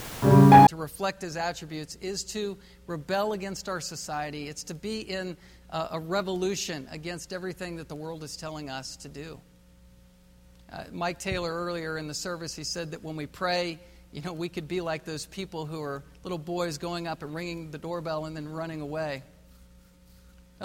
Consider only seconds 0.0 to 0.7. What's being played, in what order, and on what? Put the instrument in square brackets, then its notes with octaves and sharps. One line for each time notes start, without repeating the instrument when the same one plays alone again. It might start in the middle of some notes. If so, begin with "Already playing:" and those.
[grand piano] C#3 G3
[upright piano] G#5